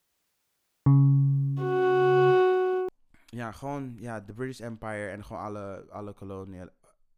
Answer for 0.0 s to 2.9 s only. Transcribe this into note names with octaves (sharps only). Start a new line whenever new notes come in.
C#3
F#4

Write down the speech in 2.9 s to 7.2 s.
ja, gewoon ja, de British Empire en gewoon alle, alle, kolonial,